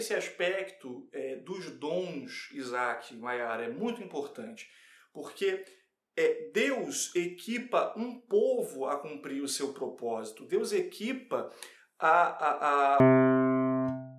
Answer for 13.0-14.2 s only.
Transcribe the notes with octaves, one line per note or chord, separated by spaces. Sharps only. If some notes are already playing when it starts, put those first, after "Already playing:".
Already playing: C3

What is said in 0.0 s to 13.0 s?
esse aspecto é, dos dons, Isaac Maiara, é muito importante, porque é, Deus equipa um povo a cumprir o seu propósito. Deus equipa a, a,